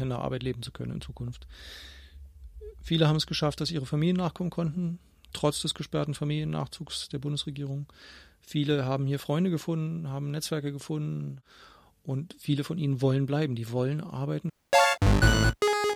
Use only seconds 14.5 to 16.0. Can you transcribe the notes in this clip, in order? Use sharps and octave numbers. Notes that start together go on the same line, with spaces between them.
C#5 F5 A5
G1 G2
G#1 A2 F#6
G#4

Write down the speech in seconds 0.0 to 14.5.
Hände Arbeit leben zu können in Zukunft. Viele haben es geschafft, dass ihre Familien nachkommen konnten, trotz des gesperrten Familiennachzugs der Bundesregierung. Viele haben hier Freunde gefunden, haben Netzwerke gefunden und viele von ihnen wollen bleiben. Die wollen arbeiten,